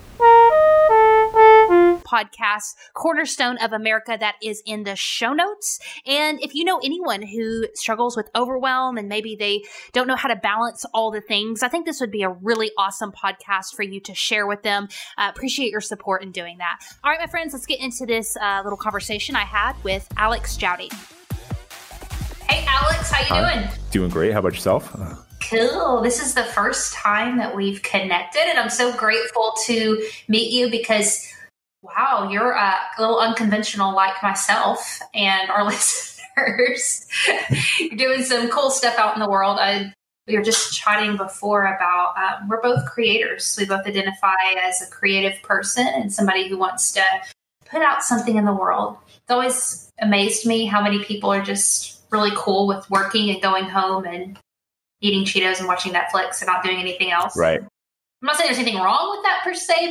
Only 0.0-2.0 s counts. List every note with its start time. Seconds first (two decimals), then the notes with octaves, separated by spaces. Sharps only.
0.21 A#4
0.50 D#5
0.89 A4
1.35 A4
1.69 F4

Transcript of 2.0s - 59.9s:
podcast, Cornerstone of America, that is in the show notes. And if you know anyone who struggles with overwhelm and maybe they don't know how to balance all the things, I think this would be a really awesome podcast for you to share with them. Uh, appreciate your support in doing that. All right, my friends, let's get into this uh, little conversation I had with Alex Joudy. Hey, Alex, how you doing? Doing great. How about yourself? Cool. This is the first time that we've connected, and I'm so grateful to meet you because, wow, you're a little unconventional like myself and our listeners. you're doing some cool stuff out in the world. I, we were just chatting before about um, we're both creators. We both identify as a creative person and somebody who wants to put out something in the world. It's always amazed me how many people are just really cool with working and going home and eating Cheetos and watching Netflix and not doing anything else. Right. I'm not saying there's anything wrong with that per se,